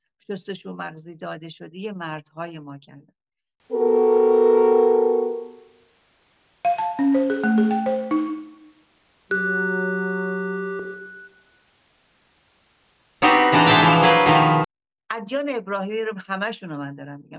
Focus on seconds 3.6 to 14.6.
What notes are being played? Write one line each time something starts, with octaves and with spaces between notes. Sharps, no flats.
B3 F#4 G4 A4 A#4
F5
A5
C#4
C5
G#4
A3
G#4
G5
C5
D#4
F#3 G4 F#6
B3 C4 D#4 F#4 G4
E3 G#3 D4 D#4 D#5
B2 G#3 C5 E5 G5 A5
E3 F3
F#3 A#3 G#4 B4 C5
B2 D#3 F3